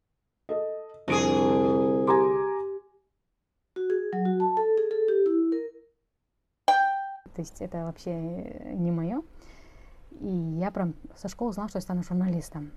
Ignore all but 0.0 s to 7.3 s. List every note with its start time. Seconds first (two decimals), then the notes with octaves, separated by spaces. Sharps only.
0.49 A4 D#5
1.08 C2 F2 D3 G#4 D7
2.07 G4 G#5 A#5 C6 D6
3.76 F#4
3.90 G#4
4.13 F#3
4.25 F#4
4.40 A5
4.57 A4
4.78 G#4
4.91 A4
5.08 G4
5.26 E4
5.52 A#4
6.68 G5